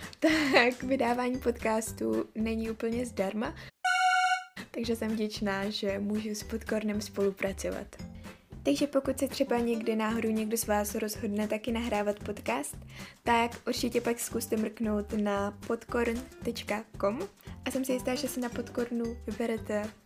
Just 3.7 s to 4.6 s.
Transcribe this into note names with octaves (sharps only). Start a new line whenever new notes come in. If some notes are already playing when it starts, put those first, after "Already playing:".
F#5 F6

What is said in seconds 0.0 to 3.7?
tak vydávání podcastu není úplně zdarma,